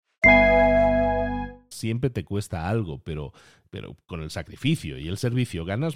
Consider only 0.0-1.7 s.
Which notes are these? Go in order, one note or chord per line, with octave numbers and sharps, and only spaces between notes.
G1 B3 E5 G#5 C7